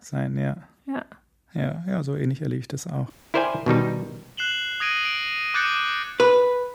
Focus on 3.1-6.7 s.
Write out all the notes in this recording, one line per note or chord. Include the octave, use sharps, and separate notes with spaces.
E4 A#4 C5 D5 G5 G#5
B2 D#3 G3 D#4
F#6 C7 E7 F#7 G7
D#6 G#6 A#6 D7 D#7
D7
D6 F#6 G6 A6 C#7 D#7
B4